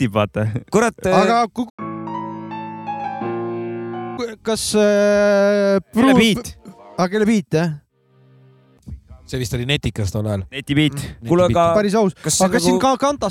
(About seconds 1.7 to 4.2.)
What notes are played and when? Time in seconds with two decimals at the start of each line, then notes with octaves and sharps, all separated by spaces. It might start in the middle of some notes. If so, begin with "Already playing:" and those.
1.79 A2 E3 C#6
2.07 A#5
2.14 B5
2.51 A5
2.87 G#5
3.00 G#5
3.04 G5
3.21 A#2 F3
3.93 F#5